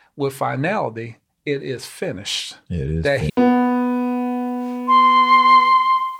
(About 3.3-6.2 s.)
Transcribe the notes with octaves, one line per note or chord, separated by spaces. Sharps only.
B3
C6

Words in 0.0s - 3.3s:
with finality, it is finished. It is that finished.